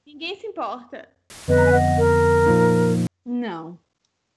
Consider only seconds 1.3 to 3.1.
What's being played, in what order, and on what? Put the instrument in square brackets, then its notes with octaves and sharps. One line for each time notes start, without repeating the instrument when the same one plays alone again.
[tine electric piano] F2 D3 F3 B3 [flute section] B4 D#5
[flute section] A#5
G#5
D#5 F#5
A#4
[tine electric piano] A#2 F3 A#3 D#4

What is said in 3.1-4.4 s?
Não.